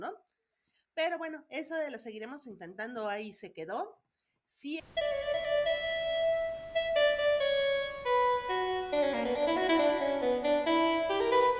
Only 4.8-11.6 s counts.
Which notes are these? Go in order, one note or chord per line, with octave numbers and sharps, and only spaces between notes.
E5
D5
C#5
D5
E5
D5
E5
E5
D5
D5
C#5
B4
F#4
D4
C#4
A#3
B3
D4
E4
F#4
E4
D4
C#4
B3
D4
E4
G4
A#4
B4
B4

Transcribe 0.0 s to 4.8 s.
¿no? Pero bueno, eso de lo seguiremos intentando ahí se quedó. Sí